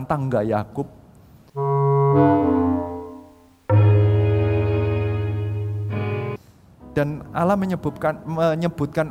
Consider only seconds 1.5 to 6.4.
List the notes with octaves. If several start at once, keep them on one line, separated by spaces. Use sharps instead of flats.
C#3
G2
F2
E2 G#2 D#4 G#4
B2 D3 G#3